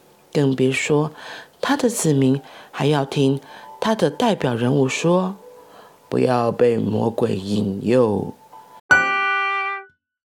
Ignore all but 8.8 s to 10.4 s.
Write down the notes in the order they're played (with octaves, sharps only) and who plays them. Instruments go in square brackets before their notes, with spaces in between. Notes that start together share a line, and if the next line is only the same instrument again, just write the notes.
[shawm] G4 [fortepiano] F#6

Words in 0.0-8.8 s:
更别说他的子民还要听他的代表人物说：“不要被魔鬼引诱。”